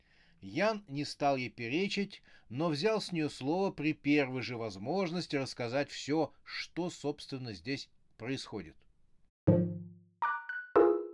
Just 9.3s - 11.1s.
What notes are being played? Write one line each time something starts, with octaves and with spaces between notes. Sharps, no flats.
G#2 D#3 F3
A#5 D6 F#6
F#6
E4 F4 G#4 A#4 B4 E6